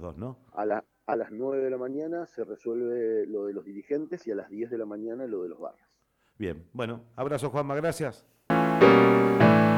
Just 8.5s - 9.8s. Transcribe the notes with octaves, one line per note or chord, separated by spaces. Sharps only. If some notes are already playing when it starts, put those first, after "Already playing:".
Already playing: E3 A3 C#4 F4
B2 G3 A#3 C#4
A2 E3 A3 D4